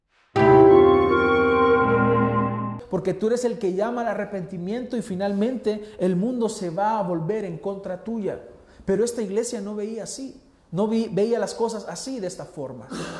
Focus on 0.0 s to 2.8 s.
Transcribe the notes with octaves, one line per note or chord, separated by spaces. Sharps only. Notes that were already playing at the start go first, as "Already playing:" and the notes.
D#2 A2 C3 E4 G4 B5
F#2 B2 C4 F4 C#6
A#4
A#2 G#3 D4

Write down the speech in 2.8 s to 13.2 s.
porque tú eres el que llama al arrepentimiento y finalmente el mundo se va a volver en contra tuya. Pero esta iglesia no veía así, no veía las cosas así, de esta forma,